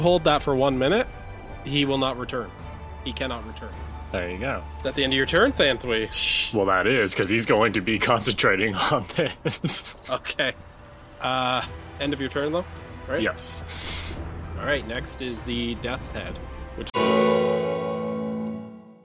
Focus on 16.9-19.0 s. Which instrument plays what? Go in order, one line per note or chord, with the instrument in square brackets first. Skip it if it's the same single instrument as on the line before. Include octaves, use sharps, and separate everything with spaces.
[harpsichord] A1 F#2 A2 B4 B5